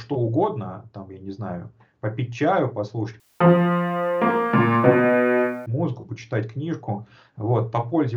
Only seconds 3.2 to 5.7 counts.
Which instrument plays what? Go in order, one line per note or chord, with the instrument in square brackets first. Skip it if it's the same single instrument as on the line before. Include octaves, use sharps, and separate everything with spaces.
[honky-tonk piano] F3
A#3
A#2
B2